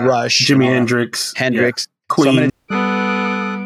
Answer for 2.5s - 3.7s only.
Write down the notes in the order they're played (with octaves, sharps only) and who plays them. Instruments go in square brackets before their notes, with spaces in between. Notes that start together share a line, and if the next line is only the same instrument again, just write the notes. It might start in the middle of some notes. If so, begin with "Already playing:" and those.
[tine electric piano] G3 [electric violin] B3 D7 [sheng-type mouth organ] A4 D#6 F#6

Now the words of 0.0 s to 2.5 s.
Rush, Jimi uh, Hendrix, Hendrix. yeah, So I'm Queen, going